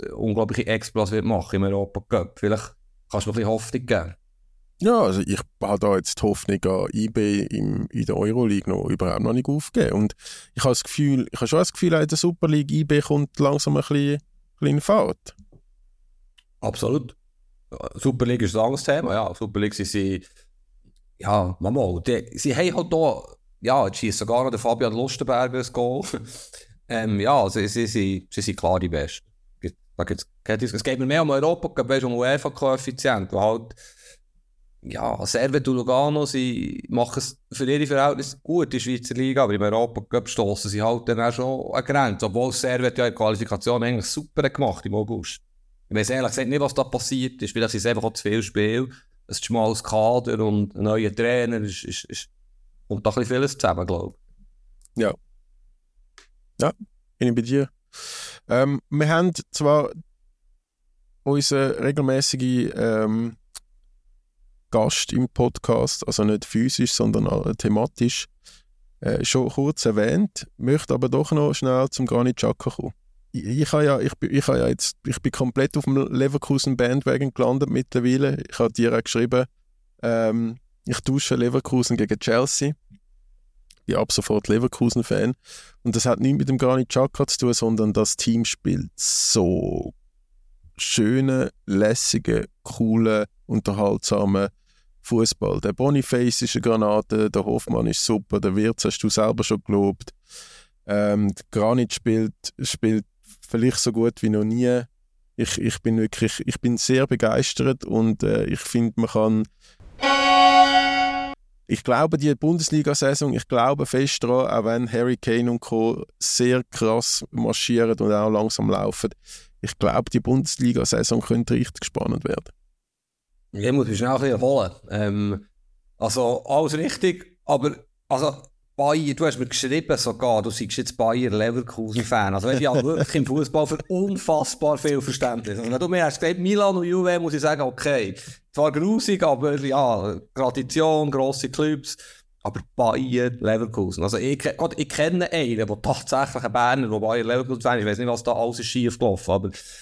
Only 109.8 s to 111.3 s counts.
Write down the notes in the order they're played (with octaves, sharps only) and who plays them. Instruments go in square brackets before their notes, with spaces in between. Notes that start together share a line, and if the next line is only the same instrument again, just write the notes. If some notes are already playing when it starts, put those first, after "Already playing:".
[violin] C#4 [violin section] F#5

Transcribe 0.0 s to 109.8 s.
unglaubliche Explos wird machen im Europacup. Vielleicht kannst du mir ein bisschen Hoffnung geben. Ja, also ich habe da jetzt die Hoffnung an IB im, in der Euroleague noch überhaupt noch nicht aufgegeben. Und ich habe das Gefühl, ich habe schon das Gefühl, in der Super League IB kommt langsam ein bisschen, ein bisschen in Fahrt. Absolut. Super League ist ein anderes Thema, ja. Super League sind sie, ja, mal, die, sie haben halt da, ja, jetzt schießt sogar noch der Fabian Lustenberger ein Goal. ähm, ja, sie, sie, sie, sie sind klar die Besten. Da gibt's, es geht mir mehr um Europa, weißt du, um UEFA-Koeffizient, wo halt, ja, Servet und Lugano, sie machen es für ihre Verhältnisse gut in der Schweizer Liga, aber im Europacup stossen sie halt dann auch schon an Grenzen, obwohl Servet ja in Qualifikation eigentlich super gemacht im August. Ich weiss ehrlich gesagt nicht, was da passiert ist. Vielleicht sind es einfach auch zu viel Spiel. Ein schmales Kader und ein neuer Trainer. Ist, ist, ist, kommt da ein bisschen vieles zusammen, glaube ich. Ja. Ja, bin ich bei dir. Ähm, wir haben zwar unseren regelmäßigen ähm, Gast im Podcast, also nicht physisch, sondern thematisch, äh, schon kurz erwähnt, möchte aber doch noch schnell zum Granit Xhaka kommen. Ich, ich, ja, ich, bin- ich, ja jetzt, ich bin komplett auf dem Leverkusen Bandwagon gelandet mittlerweile. Ich habe dir auch geschrieben, ähm, ich tausche Leverkusen gegen Chelsea. Bin ab sofort Leverkusen-Fan. Und das hat nichts mit dem Granit Xhaka zu tun, sondern das Team spielt so schönen, lässigen, coolen, unterhaltsamen Fußball. Der Boniface ist eine Granate, der Hoffmann ist super, der Wirtz hast du selber schon gelobt. Ähm, Granit spielt, spielt vielleicht so gut wie noch nie. Ich, ich bin wirklich, ich bin sehr begeistert und äh, ich finde, man kann,